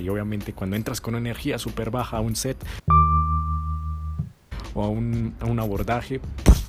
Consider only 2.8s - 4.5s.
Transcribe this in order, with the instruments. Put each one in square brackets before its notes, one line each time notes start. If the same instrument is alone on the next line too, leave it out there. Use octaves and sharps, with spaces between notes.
[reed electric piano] D#2 D6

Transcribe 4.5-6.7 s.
o a un, a un abordaje,